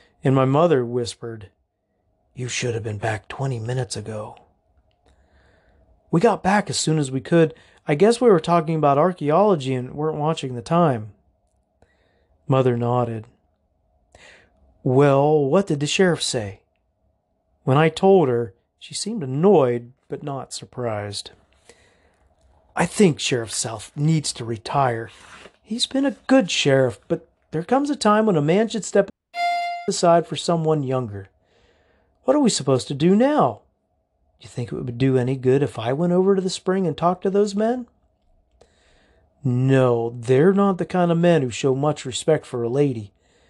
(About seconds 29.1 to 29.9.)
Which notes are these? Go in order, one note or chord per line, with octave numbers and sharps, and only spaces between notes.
F5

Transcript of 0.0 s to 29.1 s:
and my mother whispered, You should have been back twenty minutes ago. We got back as soon as we could. I guess we were talking about archaeology and weren't watching the time. Mother nodded. Well, what did the sheriff say? When I told her, she seemed annoyed but not surprised. I think Sheriff South needs to retire. He's been a good sheriff, but there comes a time when a man should step